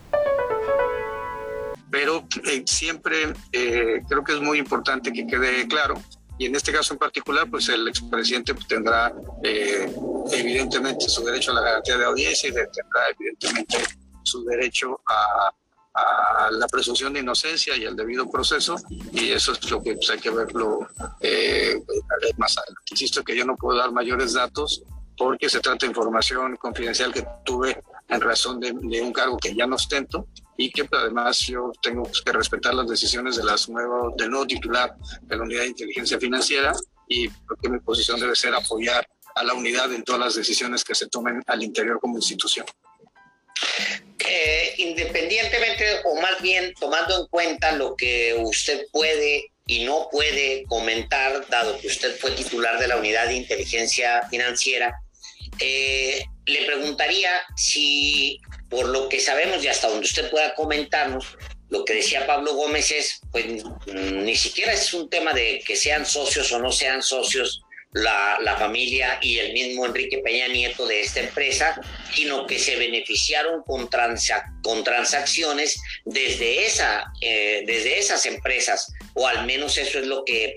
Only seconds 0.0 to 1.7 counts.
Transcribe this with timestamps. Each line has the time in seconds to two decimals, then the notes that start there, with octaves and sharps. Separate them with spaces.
0.13 D5
0.26 C#5
0.39 B4
0.50 A4
0.68 C#5
0.79 B4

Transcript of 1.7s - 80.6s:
pero eh, siempre eh, creo que es muy importante que quede claro y en este caso en particular, pues el expresidente pues, tendrá evidentemente su derecho a la garantía de audiencia y tendrá evidentemente su derecho a, a la presunción de inocencia y al debido proceso y eso es lo que pues, hay que verlo eh, más adelante. Insisto que yo no puedo dar mayores datos porque se trata de información confidencial que tuve en razón de, un cargo que ya no ostento y que pues, además yo tengo que respetar las decisiones de las nuevas, del nuevo titular de la unidad de inteligencia financiera y porque mi posición debe ser apoyar a la unidad en todas las decisiones que se tomen al interior como institución. Eh, independientemente o más bien tomando en cuenta lo que usted puede y no puede comentar, dado que usted fue titular de la unidad de inteligencia financiera, eh, le preguntaría si, por lo que sabemos y hasta donde usted pueda comentarnos, lo que decía Pablo Gómez es, pues ni siquiera es un tema de que sean socios o no sean socios la, familia y el mismo Enrique Peña Nieto de esta empresa, sino que se beneficiaron con, con transacciones desde, esa, eh, desde esas empresas, o al menos eso es lo que